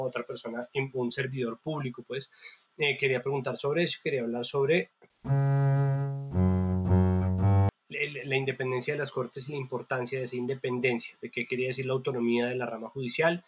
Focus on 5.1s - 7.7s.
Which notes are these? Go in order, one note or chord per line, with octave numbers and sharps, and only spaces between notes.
C#3
F#2
F#2
G2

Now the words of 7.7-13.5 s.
la independencia de las Cortes y la importancia de esa independencia, de qué quería decir la autonomía de la rama judicial.